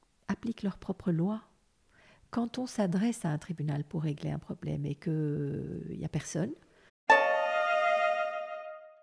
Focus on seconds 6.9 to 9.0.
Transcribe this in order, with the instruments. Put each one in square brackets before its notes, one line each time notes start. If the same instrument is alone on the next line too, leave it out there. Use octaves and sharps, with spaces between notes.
[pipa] C#5 A5 [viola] D#5 F5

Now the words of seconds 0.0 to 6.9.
appliquent leurs propres lois. Quand on s'adresse à un tribunal pour régler un problème et qu'il n'y a personne,